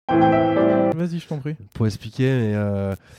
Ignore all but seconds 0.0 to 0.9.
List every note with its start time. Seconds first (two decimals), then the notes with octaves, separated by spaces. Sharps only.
0.09 A2 E3 C4 G5
0.21 G5
0.32 E5
0.56 A2 G3 C4 D5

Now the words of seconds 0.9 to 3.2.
Vas-y, je t'en prie. Pour expliquer, mais